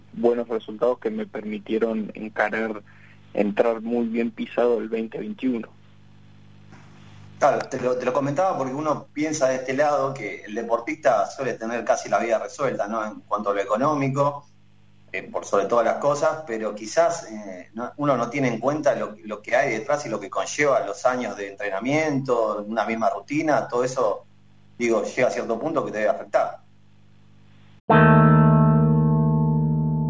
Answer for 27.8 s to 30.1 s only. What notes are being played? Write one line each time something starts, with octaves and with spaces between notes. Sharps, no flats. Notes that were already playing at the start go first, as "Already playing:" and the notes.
D#2 D#3 A3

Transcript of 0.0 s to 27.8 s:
buenos resultados que me permitieron encarar, entrar muy bien pisado el 2021. Claro, te lo, comentaba porque uno piensa de este lado que el deportista suele tener casi la vida resuelta, ¿no? En cuanto a lo económico, eh, por sobre todas las cosas, pero quizás eh, uno no tiene en cuenta lo, que hay detrás y lo que conlleva los años de entrenamiento, una misma rutina, todo eso, digo, llega a cierto punto que te debe afectar.